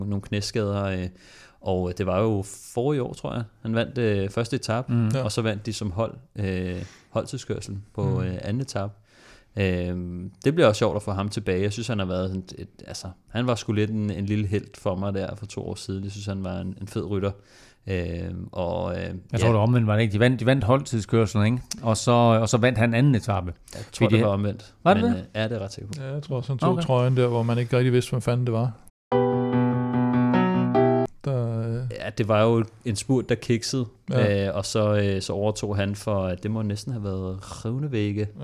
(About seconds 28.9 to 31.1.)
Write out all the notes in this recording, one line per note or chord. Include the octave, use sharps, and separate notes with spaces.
B2 G4 B4
B2
B2
B2
B2
B2
F#3
B2
B2 E4 G4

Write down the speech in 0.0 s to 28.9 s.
nogle knæskader. Øh, og det var jo forrige år, tror jeg. Han vandt øh, første etape, Mm. og så vandt de som hold øh, holdtidskørselen på Mm. øh, anden etape. Øh, det bliver også sjovt at få ham tilbage. Jeg synes, han har været sådan et, altså, han var sgu lidt en, en lille held for mig der for to år siden. Jeg synes, han var en, en fed rytter. Øh, og, øh, Jeg tror, det var omvendt, var det ikke? De vandt, de vandt holdtidskørselen, ikke? Og så, og så vandt han anden etape. jeg tror, det de- var omvendt. Var det men, det? Øh, ja, det er ret sikkert. Ja, jeg tror også, han tog Okay. trøjen der, hvor man ikke rigtig vidste, hvad fanden det var.